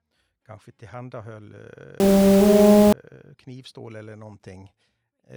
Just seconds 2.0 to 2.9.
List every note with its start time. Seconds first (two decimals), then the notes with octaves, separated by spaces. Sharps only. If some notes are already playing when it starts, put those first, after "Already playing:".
Already playing: G3
2.41 G#3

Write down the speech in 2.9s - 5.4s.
knivstål eller någonting.